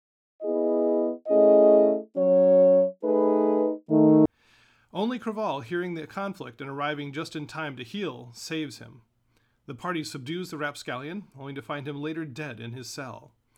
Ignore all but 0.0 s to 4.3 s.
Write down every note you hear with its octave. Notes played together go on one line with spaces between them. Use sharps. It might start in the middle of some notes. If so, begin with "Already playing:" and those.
B3 E4 G#4 D#5
A3 C#4 E4 G#4 D#5
F#3 C#4 F#4 C#5
A3 D#4 G#4 B4
D#3 A3 D#4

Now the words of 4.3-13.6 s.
Only Craval, hearing the conflict and arriving just in time to heal, saves him. The party subdues the rapscallion, only to find him later dead in his cell.